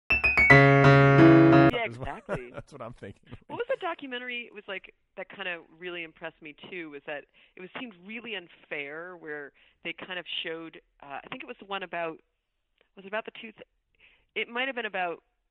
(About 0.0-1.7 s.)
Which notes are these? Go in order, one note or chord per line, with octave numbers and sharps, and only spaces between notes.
E7
D#7
C#7
C#3 B6
C#3
E3
C#3